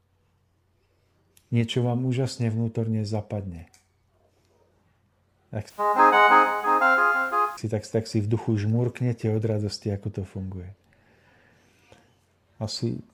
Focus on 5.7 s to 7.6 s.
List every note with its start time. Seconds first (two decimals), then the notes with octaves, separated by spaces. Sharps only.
5.78 G#3
5.96 C4 D#4 G#4
6.12 G#3 F#5
6.30 C4 D#4 G#4
6.46 G#3
6.64 C4 D#4 G#4
6.80 C4 F5
6.97 F4 G#4
7.14 C4
7.31 F4 G#4